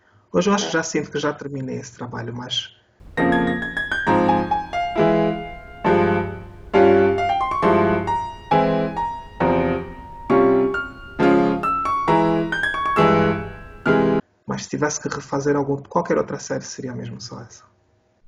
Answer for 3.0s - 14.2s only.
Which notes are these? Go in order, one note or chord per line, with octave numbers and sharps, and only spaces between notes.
F2 C#3 F3 A#3 A#6
G#6
A#6
G#6
G#6
G6
G#2 F3 C4 A#5
G#5
G#5
F5
E3 G#3 E4
G2 F3 G#3
G2 G3 C#4 F4 F5
F5
G5
C6
C#6
G2 F3 G#3 E4 C6
A#5
E3 G#3 C4 E4 G#5
A#5
E2 C3 F3 C4 A#5
C3 G3 C#4 F4 C#6
F6
C#3 F3 G#3 C#4 F4
E6
C#6
E3 G#3 E4 A#5
G6
G#6
C#6
C#6
G2 E3 G#3 E6
C3 E3 G#3 F6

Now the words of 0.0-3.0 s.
Hoje eu acho que já sinto que já terminei esse trabalho, mas,